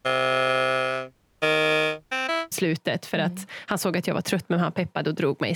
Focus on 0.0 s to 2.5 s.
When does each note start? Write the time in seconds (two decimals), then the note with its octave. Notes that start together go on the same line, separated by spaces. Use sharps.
0.06 C3
1.43 D#3
2.12 C4
2.29 E4